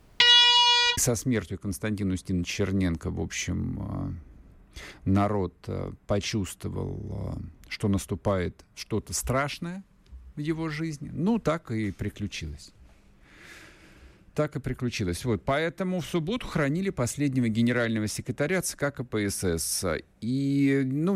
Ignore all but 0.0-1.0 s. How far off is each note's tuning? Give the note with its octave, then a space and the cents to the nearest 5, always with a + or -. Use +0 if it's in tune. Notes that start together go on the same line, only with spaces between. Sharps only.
B4 -40